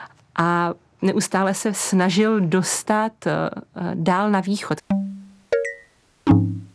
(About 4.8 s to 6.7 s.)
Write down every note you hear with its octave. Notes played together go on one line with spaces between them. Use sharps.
G3
A#4 C#5
A#6 B6
G#2 F3 C4 C#4 D#4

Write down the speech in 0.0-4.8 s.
a neustále se snažil dostat dál na východ.